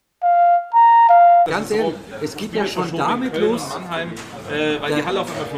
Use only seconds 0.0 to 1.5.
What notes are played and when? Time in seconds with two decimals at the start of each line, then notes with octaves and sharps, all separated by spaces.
0.23 F5
0.74 A#5
1.09 F5